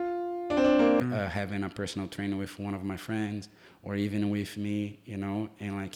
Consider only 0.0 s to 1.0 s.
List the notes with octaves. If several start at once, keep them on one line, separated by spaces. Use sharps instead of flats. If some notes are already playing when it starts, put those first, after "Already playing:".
Already playing: F4
D4
C4
D4
A#3